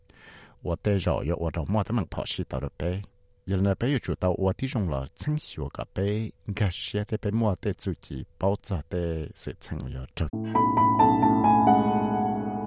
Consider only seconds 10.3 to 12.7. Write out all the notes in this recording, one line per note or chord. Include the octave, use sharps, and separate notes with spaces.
A2
B1 B5
A2 B5
B1 A5
A2 A5
A2 G#5
G#3 F#5